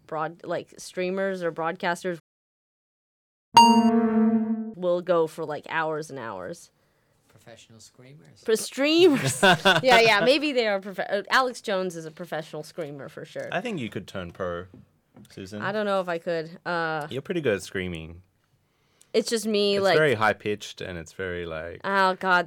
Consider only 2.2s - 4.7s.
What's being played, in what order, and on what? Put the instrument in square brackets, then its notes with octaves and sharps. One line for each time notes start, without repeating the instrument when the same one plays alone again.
[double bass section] A3 A#3 [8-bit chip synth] A#5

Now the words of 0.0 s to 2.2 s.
broad like streamers or broadcasters